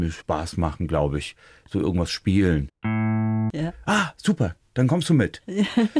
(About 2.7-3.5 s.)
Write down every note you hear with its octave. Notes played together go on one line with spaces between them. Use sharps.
A2